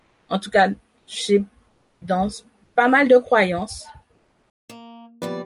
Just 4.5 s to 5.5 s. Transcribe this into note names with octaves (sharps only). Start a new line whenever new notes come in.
A#3
D#2 F3 G3 B3 B4 D5